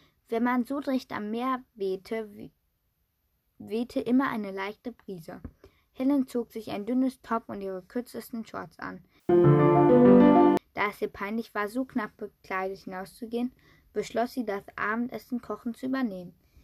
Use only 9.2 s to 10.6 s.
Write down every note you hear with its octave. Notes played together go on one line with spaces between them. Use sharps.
F3
D3
D4
F4
B3
G3
D4
F4